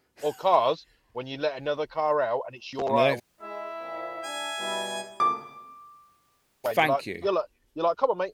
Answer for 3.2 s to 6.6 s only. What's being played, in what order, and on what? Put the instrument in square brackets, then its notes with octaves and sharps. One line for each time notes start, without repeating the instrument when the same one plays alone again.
[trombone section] G#3 [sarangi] E4 [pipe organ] E5
[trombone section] F2 A#2
[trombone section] G3 D4 [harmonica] G#5
[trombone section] B2 E4 [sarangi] G3
[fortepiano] D6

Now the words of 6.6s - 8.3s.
way. thank you're like, you. You're like, you're like, come on, mate.